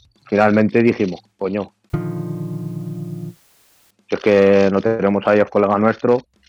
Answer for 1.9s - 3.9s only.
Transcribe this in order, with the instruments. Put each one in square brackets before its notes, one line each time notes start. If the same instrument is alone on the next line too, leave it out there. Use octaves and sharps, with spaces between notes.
[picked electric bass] A#2 D3 D#3 F3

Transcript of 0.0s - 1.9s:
finalmente dijimos, coño,